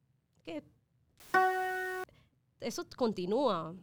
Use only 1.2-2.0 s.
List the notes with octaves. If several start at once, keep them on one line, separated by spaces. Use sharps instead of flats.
F#4